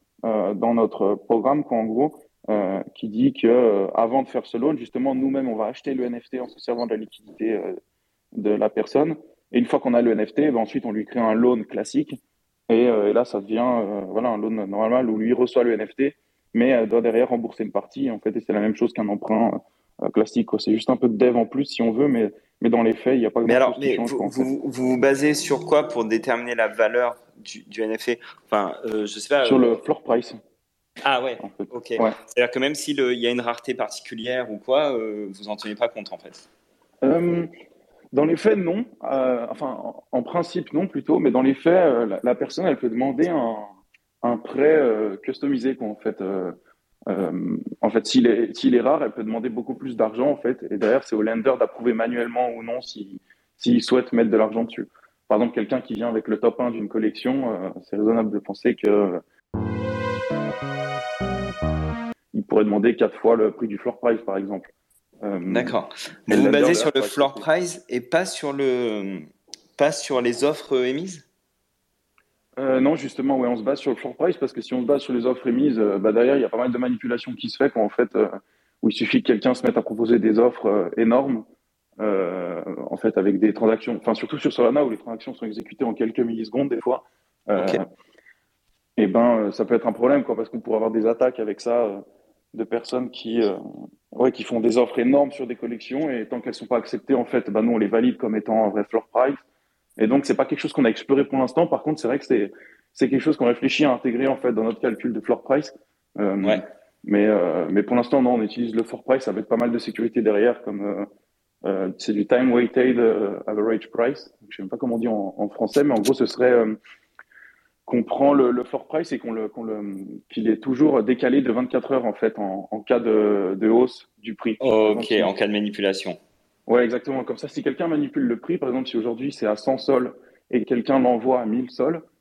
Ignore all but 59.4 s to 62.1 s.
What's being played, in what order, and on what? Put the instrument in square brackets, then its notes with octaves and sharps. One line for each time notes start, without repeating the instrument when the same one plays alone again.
[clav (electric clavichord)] F#2 A2 [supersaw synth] B4 C5
[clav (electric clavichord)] D3 A3 E4 [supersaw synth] D#5 F#5
[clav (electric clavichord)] C#3
[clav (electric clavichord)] B1 G3 [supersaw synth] D#5
[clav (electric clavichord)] D#2 [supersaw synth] A#3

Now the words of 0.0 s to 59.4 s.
dans notre programme, quoi, en gros, qui dit que avant de faire ce loan, justement, nous-mêmes, on va acheter le NFT en se servant de la liquidité de la personne. Et une fois qu'on a le NFT, ben ensuite on lui crée un loan classique. Et, euh, là, ça devient euh, voilà un loan normal où lui reçoit le NFT, mais euh, doit derrière rembourser une partie. En fait, et c'est la même chose qu'un emprunt classique. C'est juste un peu de dev en plus si on veut, mais, mais dans les faits, il n'y a pas mais alors, mais vous, vous, vous, basez sur quoi pour déterminer la valeur du, du NFT Enfin, je sais pas. Sur le floor price. Ah ouais, ok. C'est-à-dire que même s'il y a une rareté particulière ou quoi, vous n'en tenez pas compte en fait dans les faits, non. Euh, enfin, en, principe, non plutôt. Mais dans les faits, euh, la, personne, elle peut demander un, un prêt euh, customisé, quoi, en fait. en fait, s'il est, s'il est rare, elle peut demander beaucoup plus d'argent, en fait. Et d'ailleurs, c'est au lender d'approuver manuellement ou non s'il si, souhaite mettre de l'argent dessus. Par exemple, quelqu'un qui vient avec le top 1 d'une collection, c'est raisonnable de penser que